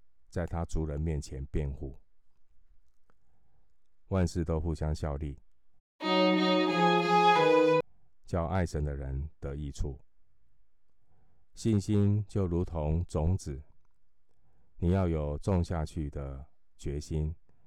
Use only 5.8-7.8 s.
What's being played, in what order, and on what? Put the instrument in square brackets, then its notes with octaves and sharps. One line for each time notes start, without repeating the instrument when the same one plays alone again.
[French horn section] F#3 [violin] D#4
[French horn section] F#3 [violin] D#4
[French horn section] F3 [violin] G#4
[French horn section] F3 [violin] G#4
[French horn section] D#3 [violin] B4